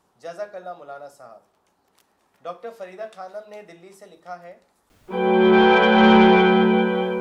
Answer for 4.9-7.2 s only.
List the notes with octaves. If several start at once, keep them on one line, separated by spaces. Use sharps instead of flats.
F#3 A3 B4 G5